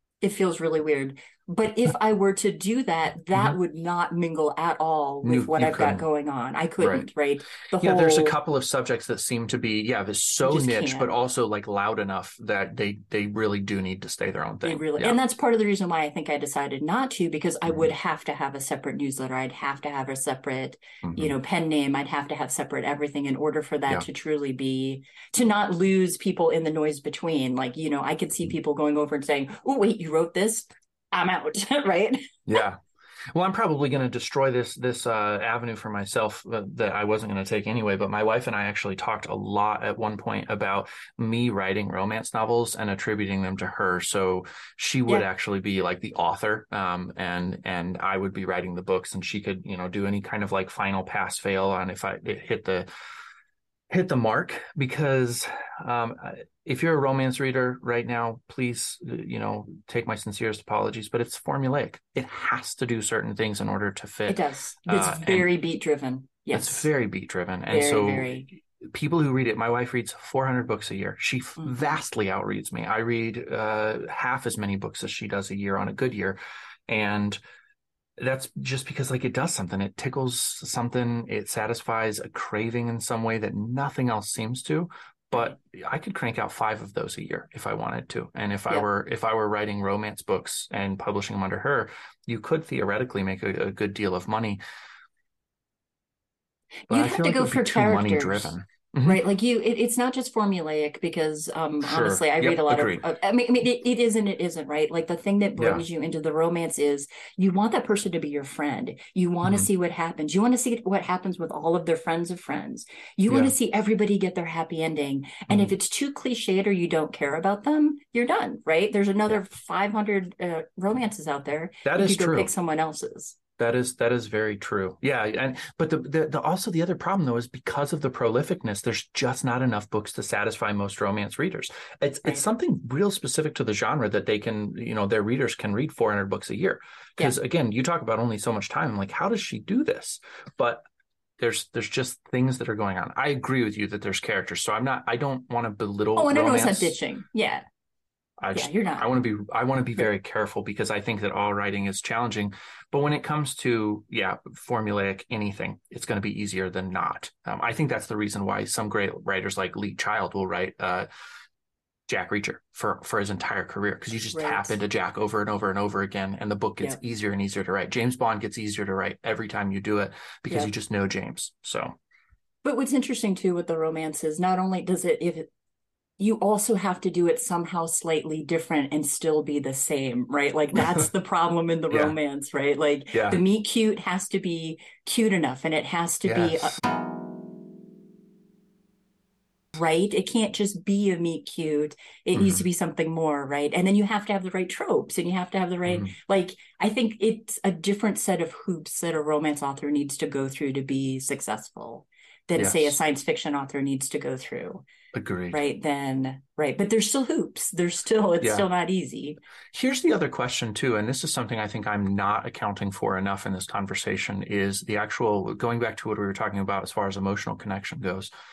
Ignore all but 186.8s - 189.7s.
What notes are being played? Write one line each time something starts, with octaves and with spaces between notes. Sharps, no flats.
E3 F#3 G#3 A#3 B3 D#4